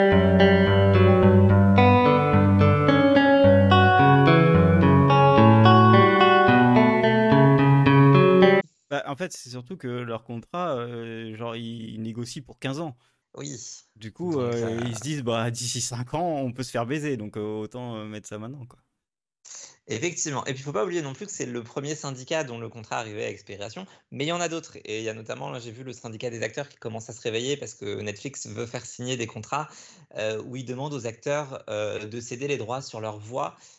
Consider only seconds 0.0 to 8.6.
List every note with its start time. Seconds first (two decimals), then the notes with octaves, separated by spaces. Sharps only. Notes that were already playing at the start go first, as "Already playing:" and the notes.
Already playing: G3
0.12 F#2
0.40 G3
0.67 G2
0.95 F#3
1.23 G2
1.50 G2
1.78 B3
2.06 D3
2.33 G2
2.61 D3
2.88 C#4
3.16 C#4
3.44 G2
3.71 F#4
3.99 C#3
4.27 E3
4.55 F#2
4.83 C#3
5.10 C#4
5.38 A2
5.65 F#4
5.94 G3
6.21 F#4
6.48 B2
6.76 A3
7.04 A3
7.32 C#3
7.59 C#3
7.87 C#3
8.15 F#3
8.42 G3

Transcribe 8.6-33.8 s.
Bah, en fait, c'est surtout que leur contrat, euh, genre, ils négocient pour 15 ans. Oui. Du coup, euh, ils se disent, bah, d'ici 5 ans, on peut se faire baiser. Donc, autant mettre ça maintenant, quoi. Effectivement. Et puis, il faut pas oublier non plus que c'est le premier syndicat dont le contrat arrivait à expiration. Mais il y en a d'autres. Et il y a notamment, là, j'ai vu le syndicat des acteurs qui commence à se réveiller parce que Netflix veut faire signer des contrats euh, où il demande aux acteurs euh, de céder les droits sur leur voix.